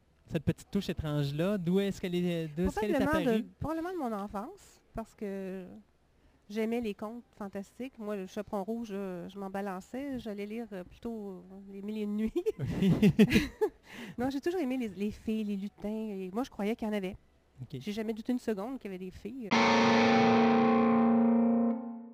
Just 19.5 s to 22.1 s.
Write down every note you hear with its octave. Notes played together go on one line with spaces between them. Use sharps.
A#3 C4 A4 C#5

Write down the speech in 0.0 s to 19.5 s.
Cette petite touche étrange-là, d'où est-ce qu'elle est, qu'elle est Probablement de, apparue? probablement de mon enfance, parce que j'aimais les contes fantastiques. Moi, le chaperon rouge, je m'en balançais. J'allais lire euh, plutôt euh, les milliers de nuits. non, j'ai toujours aimé les, les fées, les lutins. Et moi, je croyais qu'il y en avait. J'ai jamais douté une seconde qu'il y avait des filles.